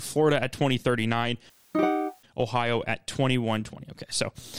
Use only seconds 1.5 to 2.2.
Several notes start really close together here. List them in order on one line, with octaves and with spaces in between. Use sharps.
D#4 G4 F#5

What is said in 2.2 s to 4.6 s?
Ohio at 2120. Okay, so